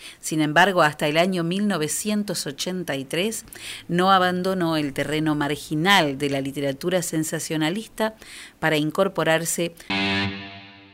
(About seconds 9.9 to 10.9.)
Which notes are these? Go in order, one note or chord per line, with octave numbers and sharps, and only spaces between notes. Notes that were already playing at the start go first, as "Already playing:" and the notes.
Already playing: G2